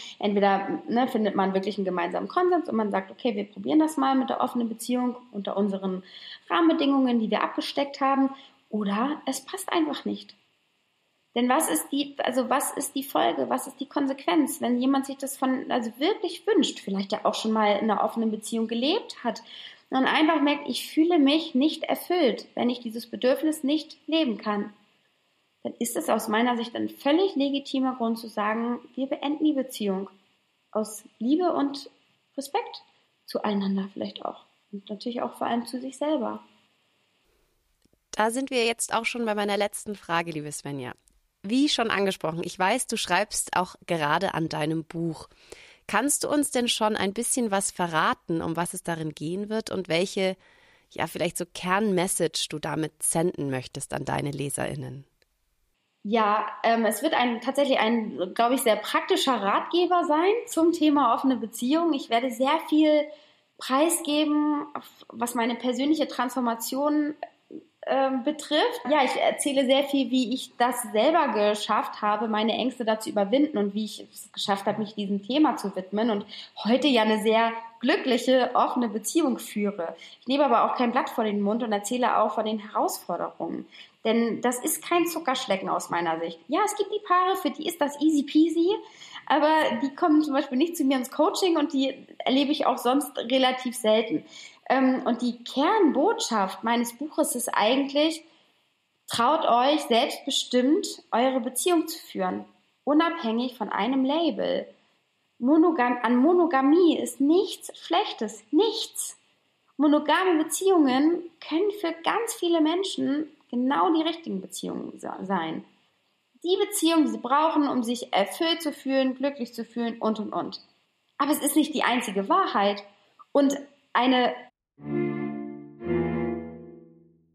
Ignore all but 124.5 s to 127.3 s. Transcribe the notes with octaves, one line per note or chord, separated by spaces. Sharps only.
D2 D3 A3 D4 F4
E2 E3 A#3 F4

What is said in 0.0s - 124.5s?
entweder ne, findet man wirklich einen gemeinsamen Konsens und man sagt, okay, wir probieren das mal mit der offenen Beziehung unter unseren Rahmenbedingungen, die wir abgesteckt haben, oder es passt einfach nicht. Denn was ist die, also was ist die Folge, was ist die Konsequenz, wenn jemand sich das von, also wirklich wünscht, vielleicht ja auch schon mal in einer offenen Beziehung gelebt hat und einfach merkt, ich fühle mich nicht erfüllt, wenn ich dieses Bedürfnis nicht leben kann, dann ist es aus meiner Sicht ein völlig legitimer Grund zu sagen, wir beenden die Beziehung aus Liebe und Respekt zueinander vielleicht auch und natürlich auch vor allem zu sich selber. Da sind wir jetzt auch schon bei meiner letzten Frage, liebe Svenja. Wie schon angesprochen, ich weiß, du schreibst auch gerade an deinem Buch. Kannst du uns denn schon ein bisschen was verraten, um was es darin gehen wird und welche, ja, vielleicht so Kernmessage du damit senden möchtest an deine LeserInnen? Ja, ähm, es wird ein tatsächlich ein, glaube ich, sehr praktischer Ratgeber sein zum Thema offene Beziehung. Ich werde sehr viel preisgeben, was meine persönliche Transformation ähm, betrifft. Ja, ich erzähle sehr viel, wie ich das selber geschafft habe, meine Ängste dazu überwinden und wie ich es geschafft habe, mich diesem Thema zu widmen und heute ja eine sehr glückliche, offene Beziehung führe. Ich nehme aber auch kein Blatt vor den Mund und erzähle auch von den Herausforderungen. Denn das ist kein Zuckerschlecken aus meiner Sicht. Ja, es gibt die Paare, für die ist das easy peasy, aber die kommen zum Beispiel nicht zu mir ins Coaching und die erlebe ich auch sonst relativ selten. Ähm, und die Kernbotschaft meines Buches ist eigentlich, traut euch selbstbestimmt eure Beziehung zu führen, unabhängig von einem Label. Monogam an Monogamie ist nichts Schlechtes, nichts. Monogame Beziehungen können für ganz viele Menschen genau die richtigen Beziehungen sein. Die Beziehung, die sie brauchen, um sich erfüllt zu fühlen, glücklich zu fühlen und und und. Aber es ist nicht die einzige Wahrheit. Und eine